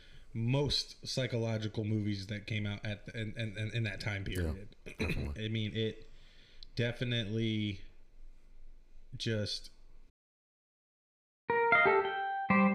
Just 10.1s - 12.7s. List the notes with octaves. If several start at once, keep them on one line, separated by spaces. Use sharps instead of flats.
A#4
D#5 F5
G4 A4
G5
G3 G4 C5